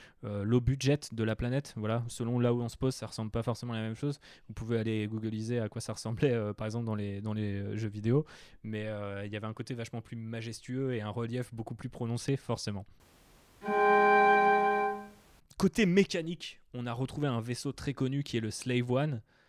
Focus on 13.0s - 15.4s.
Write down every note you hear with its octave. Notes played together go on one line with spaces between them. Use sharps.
G#3 G5